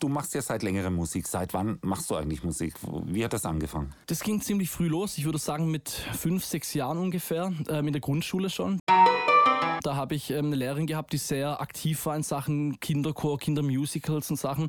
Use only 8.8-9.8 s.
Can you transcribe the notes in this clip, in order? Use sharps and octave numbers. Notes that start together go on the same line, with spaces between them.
F#3
B4
D5
C4
E3